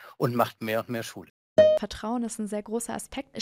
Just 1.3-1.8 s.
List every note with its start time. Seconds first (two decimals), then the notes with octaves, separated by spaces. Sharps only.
1.58 D#5